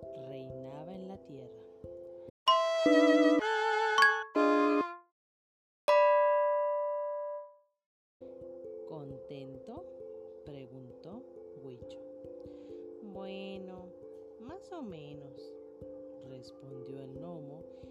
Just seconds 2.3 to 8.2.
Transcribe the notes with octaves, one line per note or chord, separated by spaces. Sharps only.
E5 C6
D4 D#4 B4
A4 G#5 F#6
C#6 G#6
D4 F4 G#4 D#5
D5 B5